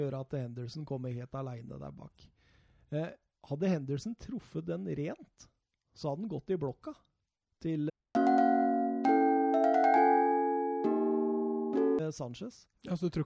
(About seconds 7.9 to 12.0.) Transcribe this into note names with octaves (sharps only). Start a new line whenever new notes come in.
A#3 C#4 F#4 F5
F#5
F5
C#4 E4 A4 G5
E5
F5
F#5
G5
C#4 F4 A4 G#5
A#3 D#4 G4
C#4 F#4 A4